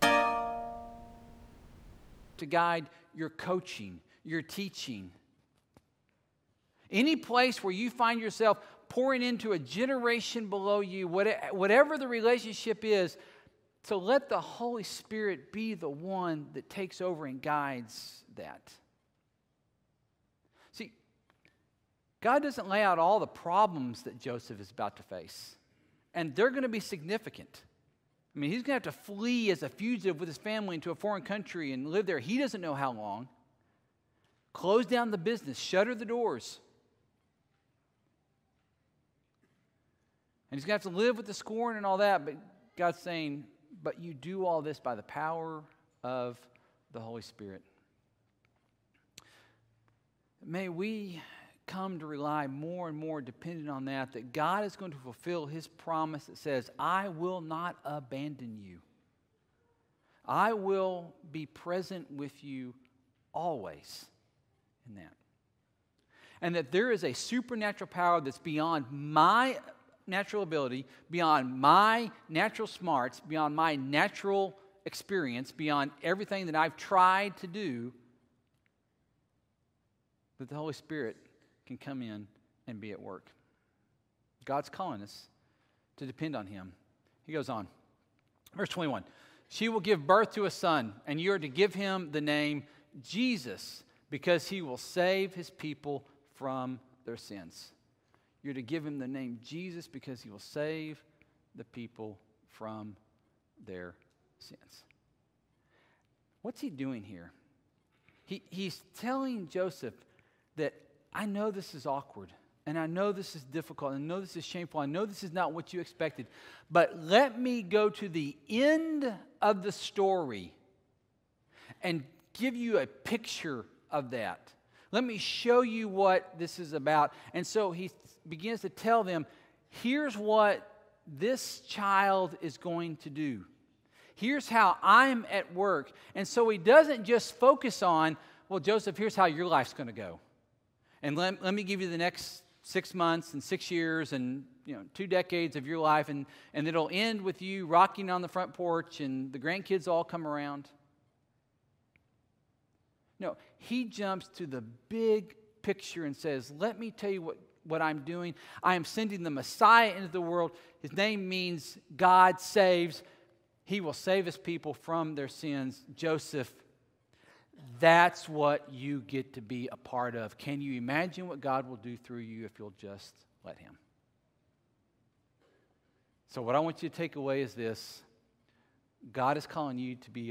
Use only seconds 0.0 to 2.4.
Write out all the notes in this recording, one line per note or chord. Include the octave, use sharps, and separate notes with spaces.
A#3 D5 D#5 G#5